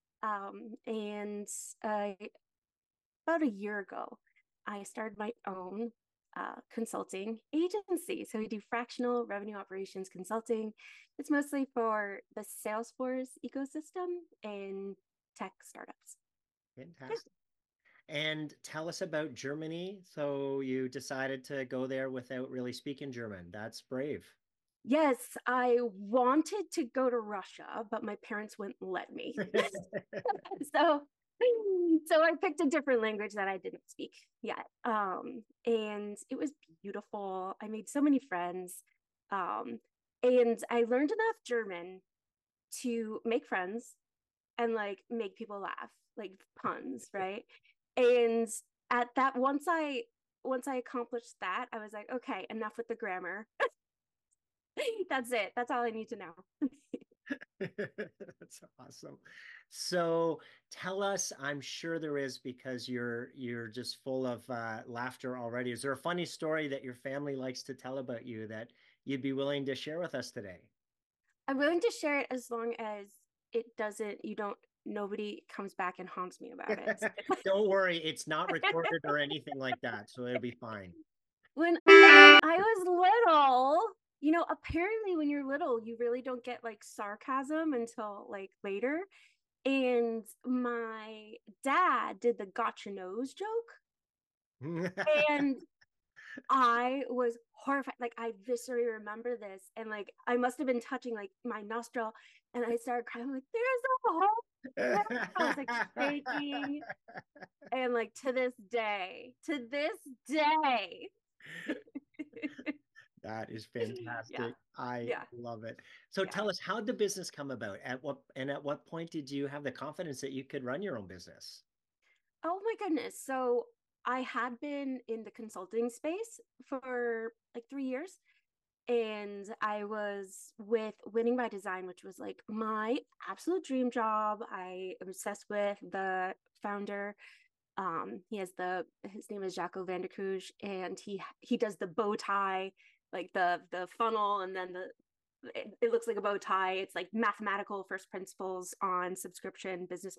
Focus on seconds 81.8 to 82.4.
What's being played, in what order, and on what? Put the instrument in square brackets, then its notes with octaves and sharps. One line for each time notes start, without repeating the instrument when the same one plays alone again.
[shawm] E4 [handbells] G4
[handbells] G5
[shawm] D4
[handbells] G4